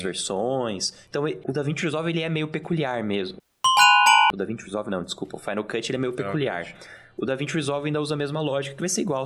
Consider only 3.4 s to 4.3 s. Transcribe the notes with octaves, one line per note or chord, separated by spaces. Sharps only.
C6 G7
G#5 B5 F#6 D#7 F7
A5 A#5 D7 F#7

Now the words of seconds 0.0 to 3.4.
versões. Então, o DaVinci Resolve, ele é meio peculiar mesmo.